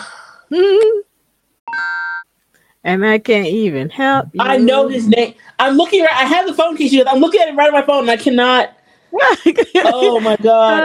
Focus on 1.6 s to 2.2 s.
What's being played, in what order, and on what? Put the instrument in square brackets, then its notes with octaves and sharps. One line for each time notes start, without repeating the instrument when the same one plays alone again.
[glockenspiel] A#5
G6
F6